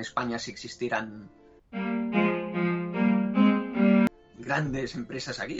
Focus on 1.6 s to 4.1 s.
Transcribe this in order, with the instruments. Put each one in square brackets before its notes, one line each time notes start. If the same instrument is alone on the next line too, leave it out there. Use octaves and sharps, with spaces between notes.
[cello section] G3 A#3
F3 G#3
F3 G#3
G3 A#3
G#3 C4
G3 A#3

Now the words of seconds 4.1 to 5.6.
grandes empresas aquí.